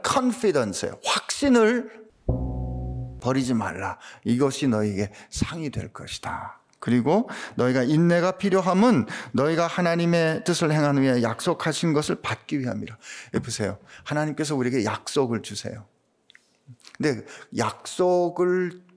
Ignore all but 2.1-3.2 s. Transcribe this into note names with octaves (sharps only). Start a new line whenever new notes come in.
B1 B2 C4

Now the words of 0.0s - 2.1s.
confidence예요. 확 신을